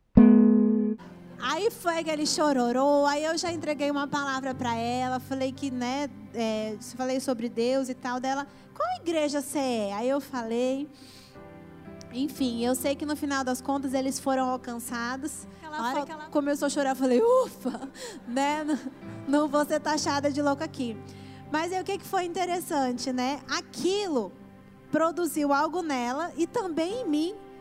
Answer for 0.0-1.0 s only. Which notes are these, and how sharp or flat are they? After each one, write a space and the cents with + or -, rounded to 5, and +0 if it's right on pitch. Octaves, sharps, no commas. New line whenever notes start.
G#3 +35 B3 -20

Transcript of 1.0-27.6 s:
Aí foi aquele chororô. Aí eu já entreguei uma palavra para ela. Falei que, né, é, falei sobre Deus e tal dela. Qual igreja você é? Aí eu falei. Enfim, eu sei que no final das contas eles foram alcançados. Ela, hora que ela começou a chorar, eu falei, ufa, né? Não, não vou ser taxada de louca aqui. Mas aí o que, que foi interessante, né? Aquilo produziu algo nela e também em mim.